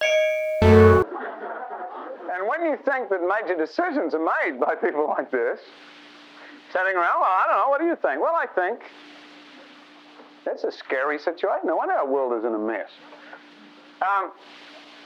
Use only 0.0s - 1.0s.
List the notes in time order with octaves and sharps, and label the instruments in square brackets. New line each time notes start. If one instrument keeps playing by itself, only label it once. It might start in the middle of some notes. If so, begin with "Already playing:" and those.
[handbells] D#5 C#7 D7
[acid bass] F#2 [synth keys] A3 [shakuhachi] F#4